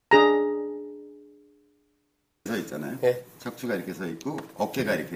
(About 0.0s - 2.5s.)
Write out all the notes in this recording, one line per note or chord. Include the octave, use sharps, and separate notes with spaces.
D4 G#4 A#5